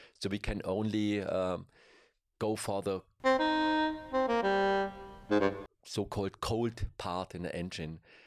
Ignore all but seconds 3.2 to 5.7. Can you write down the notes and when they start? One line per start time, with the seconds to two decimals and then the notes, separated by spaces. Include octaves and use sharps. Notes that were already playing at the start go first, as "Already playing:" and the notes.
3.25 C4
3.39 D#4
4.13 C4
4.28 A#3
4.43 G3
5.31 G#2
5.40 G2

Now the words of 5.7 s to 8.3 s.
so-called cold part in the engine.